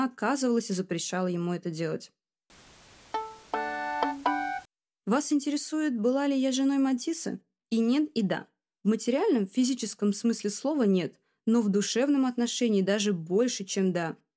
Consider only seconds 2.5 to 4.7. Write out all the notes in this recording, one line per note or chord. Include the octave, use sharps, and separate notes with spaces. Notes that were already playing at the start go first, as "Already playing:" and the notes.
A4
A3 D4 F#5 A5
C#4
D4 F#5 G5 B5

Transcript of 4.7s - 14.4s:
Вас интересует, была ли я женой Матисса? И нет, и да. В материальном, физическом смысле слова нет, но в душевном отношении даже больше, чем да.